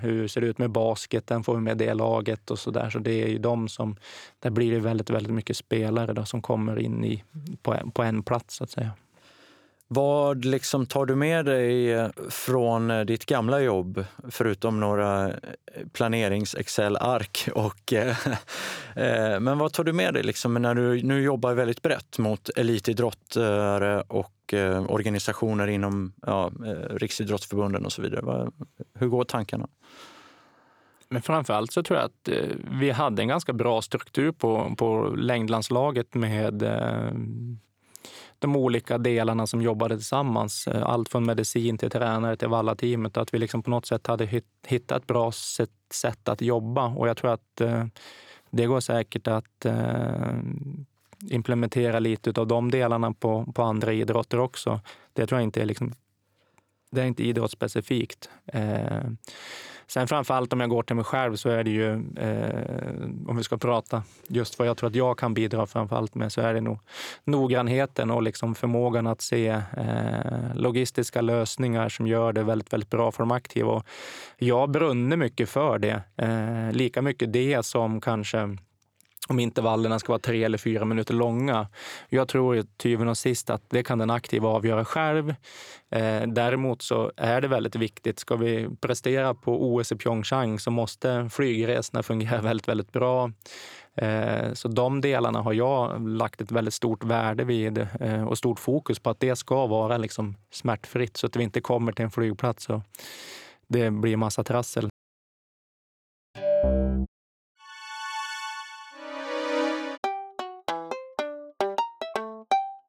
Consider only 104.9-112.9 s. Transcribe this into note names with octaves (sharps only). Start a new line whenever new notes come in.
D3 G3
C2
A5 C#6 F#6
C#4 D#4 B4 D5
G4
F#4
E3
C5
D4
G3
A#5
E5
A3
G5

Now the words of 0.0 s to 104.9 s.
Hur ser det ut med basketen? Får vi med det laget och så där. Så det är ju de som, där blir det väldigt, väldigt mycket spelare då, som kommer in i, på, på en plats så att säga. Vad liksom tar du med dig från eh, ditt gamla jobb, förutom några eh, planerings-Excel-ark? Eh, eh, men vad tar du med dig liksom när du nu jobbar väldigt brett mot elitidrottare och eh, organisationer inom ja, Riksidrottsförbunden och så vidare? Hur går tankarna? Men framförallt så tror jag att vi hade en ganska bra struktur på, på längdlandslaget med de olika delarna som jobbade tillsammans. Eh, allt från medicin till tränare till Valla-teamet. Att vi liksom på något sätt hade hittat ett bra sätt, sätt att jobba. Och jag tror att eh, det går säkert att eh, implementera lite av de delarna på, på andra idrotter också. Det tror jag inte är, liksom, det är inte idrottsspecifikt. Sen framför allt om jag går till mig själv så är det ju, eh, om vi ska prata just vad jag tror att jag kan bidra framför allt med, så är det nog noggrannheten och liksom förmågan att se eh, logistiska lösningar som gör det väldigt, väldigt bra för de aktiva. Och jag brunner mycket för det. Eh, lika mycket det som kanske om intervallerna ska vara tre eller fyra minuter långa. Jag tror till syvende och sist att det kan den aktiva avgöra själv. Eh, däremot så är det väldigt viktigt. Ska vi prestera på OS i Pyeongchang så måste flygresorna fungera väldigt, väldigt bra. Eh, så de delarna har jag lagt ett väldigt stort värde vid eh, och stort fokus på att det ska vara liksom smärtfritt så att vi inte kommer till en flygplats och det blir massa trassel.